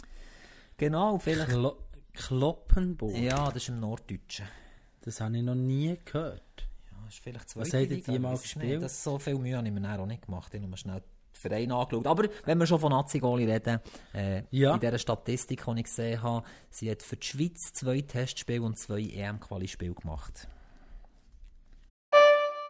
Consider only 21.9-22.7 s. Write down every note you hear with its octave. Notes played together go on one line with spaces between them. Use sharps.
D5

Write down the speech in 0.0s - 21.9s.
Genau, vielleicht. Klo Kloppenburg. Ja, das ist im Norddeutschen. Das habe ich noch nie gehört. Ja, das ist vielleicht Was zweite habt ihr mal gespielt? nicht. Das so viel Mühe habe ich mir auch nicht gemacht. Ich habe nur schnell den Verein angeschaut. Aber wenn wir schon von Nazi-Goli reden, äh, Ja. in dieser Statistik, die ich gesehen habe, sie hat für die Schweiz zwei Testspiele und zwei EM-Quali-Spiele gemacht.